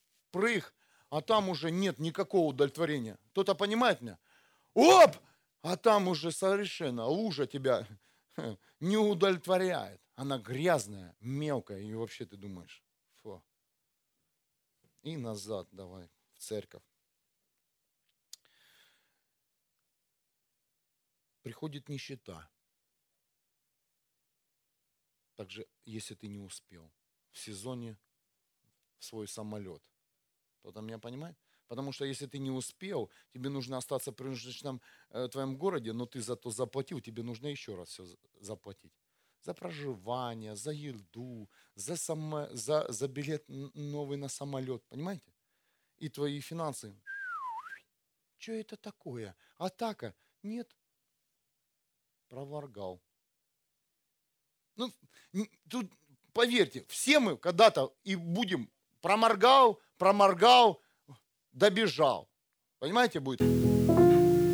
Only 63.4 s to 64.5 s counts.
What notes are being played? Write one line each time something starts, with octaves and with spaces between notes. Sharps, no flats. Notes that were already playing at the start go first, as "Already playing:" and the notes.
Already playing: E2 B2 G#3 G#4
E2 B2 G#3
E4
D3 F3 F4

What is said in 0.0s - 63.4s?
Прыг, а там уже нет никакого удовлетворения. Кто-то понимает меня? Оп! А там уже совершенно лужа тебя не удовлетворяет. Она грязная, мелкая, и вообще ты думаешь, фу. И назад давай, в церковь. Приходит нищета. Также, если ты не успел в сезоне в свой самолет. Кто-то меня понимает? Потому что если ты не успел, тебе нужно остаться в промежуточном э, твоем городе, но ты зато заплатил, тебе нужно еще раз все заплатить. За проживание, за еду, за, само, за, за билет новый на самолет, понимаете? И твои финансы. Что это такое? Атака? Нет, Проваргал. Ну, тут, поверьте, все мы когда-то и будем проморгал, проморгал, добежал. Понимаете, будет?